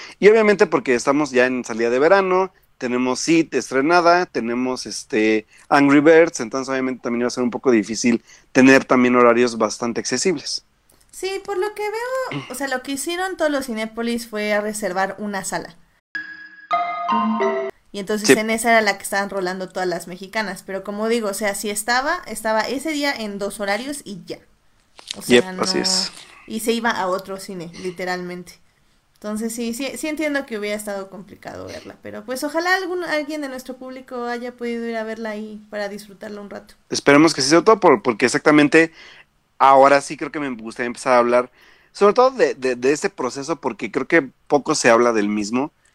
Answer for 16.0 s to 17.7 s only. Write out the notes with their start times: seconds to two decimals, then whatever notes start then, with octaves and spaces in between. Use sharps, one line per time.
16.15 G#6
16.71 F5 D#6
17.09 A3 A#5 C6
17.40 G4 E5 B6